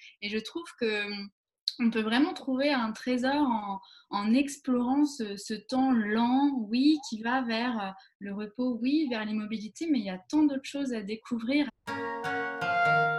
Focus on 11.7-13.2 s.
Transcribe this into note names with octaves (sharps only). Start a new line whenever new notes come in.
A#3 C#4 A#5
A#3 C#4 F#5
F3 F5
D#3